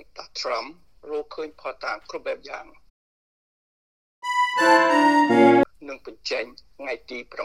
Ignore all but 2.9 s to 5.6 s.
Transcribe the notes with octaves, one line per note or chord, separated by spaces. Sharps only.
B5
E4 C5 A5 F#6
D4 A#5
A#2 C#4 F5